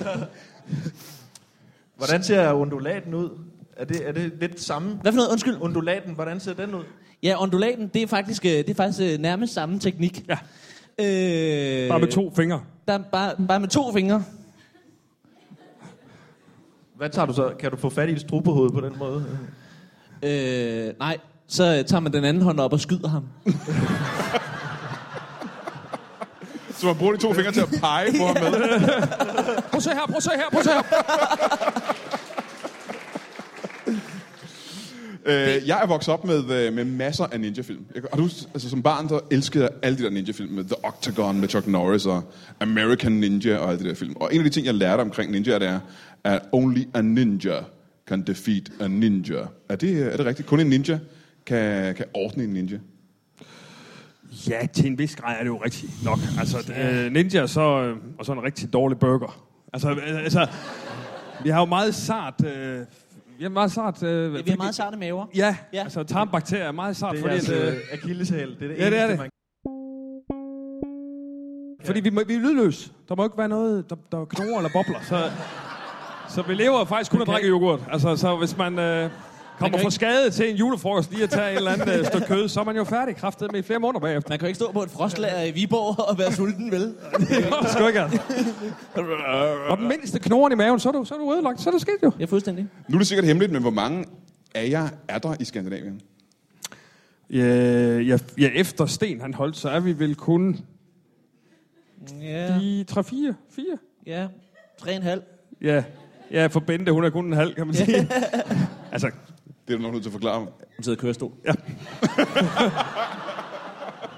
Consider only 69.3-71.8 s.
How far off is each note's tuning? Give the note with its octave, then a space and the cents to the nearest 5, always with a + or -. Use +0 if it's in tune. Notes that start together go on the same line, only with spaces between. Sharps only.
C4 +30
C#4 -30
C#4 +30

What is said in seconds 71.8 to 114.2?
kan. Fordi vi, må, vi er lydløse. Der må ikke være noget, der, der knurrer eller bobler. Så, så vi lever faktisk kun af at drikke yoghurt. Altså, så hvis man... Øh, kommer kan for ikke- skade til en julefrokost lige at tage et eller andet øh, stykke kød, så er man jo færdig kraftet med i flere måneder bagefter. Man kan jo ikke stå på et frostlager i Viborg og være sulten, vel? Det skal ikke altså. Og den mindste knoren i maven, så er du, så er du ødelagt. Så er det sket jo. Ja, fuldstændig. Nu er det sikkert hemmeligt, men hvor mange af jer er der i Skandinavien? Ja, ja, ja, efter Sten han holdt, så er vi vel kun Ja, i 3, 4, 4. ja. Tre en halv. Ja, ja for Bente, hun er kun en halv, kan man sige. altså, Det er du nok nødt til at forklare. Hun sidder i kørestol.